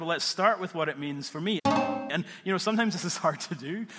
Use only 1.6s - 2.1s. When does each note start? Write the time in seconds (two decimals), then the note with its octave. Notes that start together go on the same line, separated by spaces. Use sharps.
1.65 C#4
1.70 D#4
1.76 C4